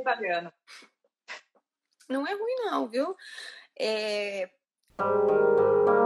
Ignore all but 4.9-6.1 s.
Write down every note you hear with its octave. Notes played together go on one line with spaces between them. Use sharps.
G#2 G3
D#3
G#2 G3
D#3 G3 A#3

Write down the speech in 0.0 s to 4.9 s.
italiano. Não é ruim, não, viu? É,